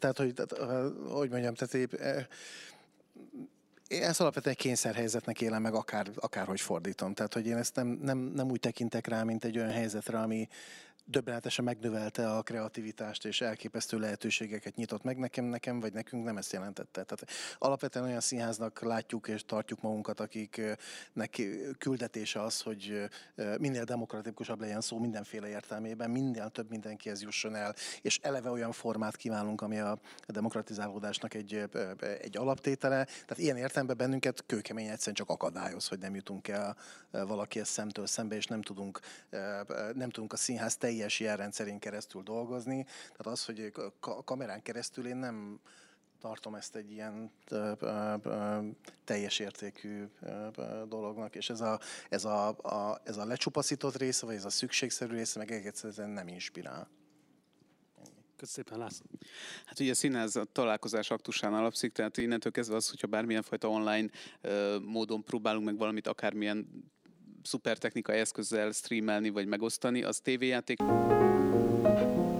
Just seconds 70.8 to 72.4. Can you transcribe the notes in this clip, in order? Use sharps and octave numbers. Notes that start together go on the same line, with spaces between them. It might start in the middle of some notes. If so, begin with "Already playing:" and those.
Already playing: G#3 C#4 G#4
A#2 F4
A#2
G#4
G#3 F#4
C#4
A#2
A#2
G#3 D#5
B3
F3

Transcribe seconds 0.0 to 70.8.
tehát hogy, hogy mondjam, tehát épp, én ezt alapvetően kényszerhelyzetnek élem meg, akár, akárhogy fordítom. Tehát, hogy én ezt nem, nem, nem úgy tekintek rá, mint egy olyan helyzetre, ami, döbbenetesen megnövelte a kreativitást, és elképesztő lehetőségeket nyitott meg nekem, nekem vagy nekünk nem ezt jelentette. Tehát alapvetően olyan színháznak látjuk és tartjuk magunkat, akiknek küldetése az, hogy minél demokratikusabb legyen szó mindenféle értelmében, minél több mindenkihez jusson el, és eleve olyan formát kívánunk, ami a demokratizálódásnak egy, egy alaptétele. Tehát ilyen értelemben bennünket kőkemény egyszerűen csak akadályoz, hogy nem jutunk el valakihez szemtől szembe, és nem tudunk, nem tudunk a színház teljes jelrendszerén keresztül dolgozni. Tehát az, hogy a kamerán keresztül én nem tartom ezt egy ilyen ö, ö, ö, teljes értékű dolognak, és ez a, ez, a, a, ez a lecsupaszított része, vagy ez a szükségszerű része meg egyszerűen nem inspirál. Köszönöm szépen, László. Hát ugye a színház a találkozás aktusán alapszik, tehát innentől kezdve az, hogyha bármilyen fajta online módon próbálunk meg valamit, akármilyen szuper technikai eszközzel streamelni vagy megosztani, az tévéjáték